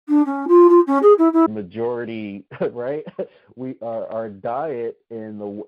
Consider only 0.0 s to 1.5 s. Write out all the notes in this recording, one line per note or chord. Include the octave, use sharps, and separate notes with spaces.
D4
C#4
F4
F4
C#4
G#4
E4
E4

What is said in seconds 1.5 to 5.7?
majority, right? We our our diet and the